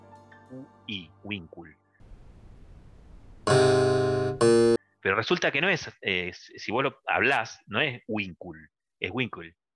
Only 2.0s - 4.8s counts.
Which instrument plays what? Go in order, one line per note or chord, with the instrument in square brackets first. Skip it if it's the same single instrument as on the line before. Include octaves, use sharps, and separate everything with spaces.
[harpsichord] G#2 C3
A#2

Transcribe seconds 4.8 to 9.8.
Pero resulta que no es, si vos lo hablás, no es Winkul, es Winkul.